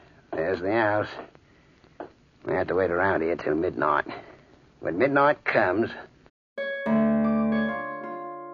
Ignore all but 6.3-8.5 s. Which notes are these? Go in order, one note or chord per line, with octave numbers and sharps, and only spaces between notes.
C#5
D2
D6
C#5
F4
F4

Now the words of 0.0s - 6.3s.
there's the house. We have to wait around here till midnight. When midnight comes,